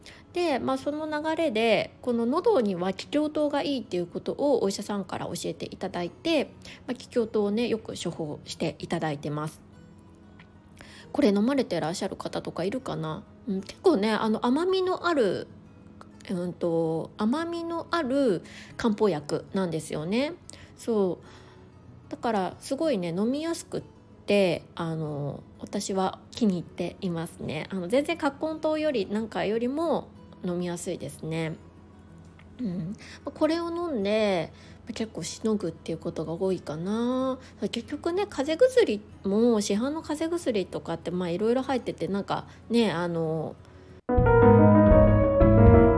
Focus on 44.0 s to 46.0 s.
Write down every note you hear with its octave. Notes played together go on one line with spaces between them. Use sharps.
B3
A#2
A#4
G#2 B3
D#4
D#4
G2
G#2 C#5
C#5
C#5
G#2 E4
A#3
E2
E4